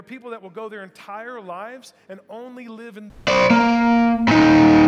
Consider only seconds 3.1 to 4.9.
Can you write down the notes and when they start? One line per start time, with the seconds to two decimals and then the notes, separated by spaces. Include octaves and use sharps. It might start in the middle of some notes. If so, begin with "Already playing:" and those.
3.28 C5 D5
3.50 A#3
4.28 A#2 D#4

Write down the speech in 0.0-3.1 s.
are people that will go their entire lives and only live in